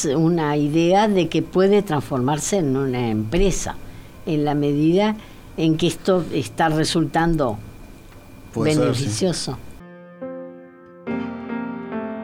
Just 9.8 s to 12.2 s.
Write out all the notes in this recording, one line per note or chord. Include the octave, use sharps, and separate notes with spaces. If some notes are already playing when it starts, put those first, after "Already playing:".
Already playing: F3
C4
F2 C3 G3 A#3
A#3
A3